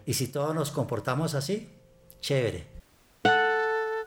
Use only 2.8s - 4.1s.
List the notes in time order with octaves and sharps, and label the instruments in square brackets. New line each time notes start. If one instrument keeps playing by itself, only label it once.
[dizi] A4 [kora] F#5